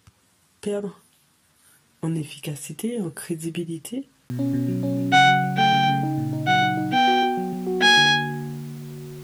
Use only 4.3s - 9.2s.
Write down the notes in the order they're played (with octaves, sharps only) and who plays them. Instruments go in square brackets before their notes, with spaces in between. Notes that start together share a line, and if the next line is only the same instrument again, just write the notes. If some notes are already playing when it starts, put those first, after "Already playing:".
Already playing: [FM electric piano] B2
C#4
B2
F#3
C#4
F#3
[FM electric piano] C#3 [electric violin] F#5
[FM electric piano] F#3
F#3
[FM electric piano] A3 [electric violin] G5
[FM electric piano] C#3
C#3
D#4
A#2
D#4
[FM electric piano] F#3 [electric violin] F#5
[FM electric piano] D#4
D#4
[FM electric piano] B3 [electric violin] G5
[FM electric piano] F#4
F#4
F#3
F#3
F#4
[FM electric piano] A#3 [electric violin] G#5
[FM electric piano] D3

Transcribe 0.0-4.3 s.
perdre en efficacité, en crédibilité,